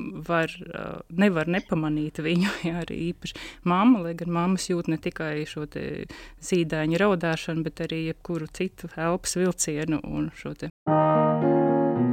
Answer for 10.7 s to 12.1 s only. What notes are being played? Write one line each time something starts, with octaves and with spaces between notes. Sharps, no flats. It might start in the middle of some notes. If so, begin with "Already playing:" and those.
D#3 D#4
A#3
C#4 F4
A#3
B2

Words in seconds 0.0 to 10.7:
var, nevar nepamanīt viņu. Jā, arī īpaši mamma, lai gan mammas jūt ne tikai šo zīdaiņa raudāšanu, bet arī jebkuru citu elpas vilcienu un šo